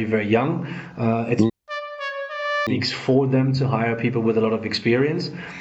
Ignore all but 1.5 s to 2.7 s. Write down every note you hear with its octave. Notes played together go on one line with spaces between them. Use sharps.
D5
C#5
D5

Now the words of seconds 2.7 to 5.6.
speaks for them to hire people with a lot of experience